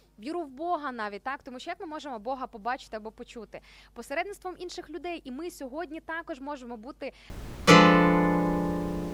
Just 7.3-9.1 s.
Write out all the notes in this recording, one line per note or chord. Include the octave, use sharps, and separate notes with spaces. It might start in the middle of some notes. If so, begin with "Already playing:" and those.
F3 G#3 D4 A4 B4 D5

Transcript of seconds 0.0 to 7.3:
віру в Бога навіть так. Тому що як ми можемо Бога побачити або почути посередництвом інших людей, і ми сьогодні також можемо бути,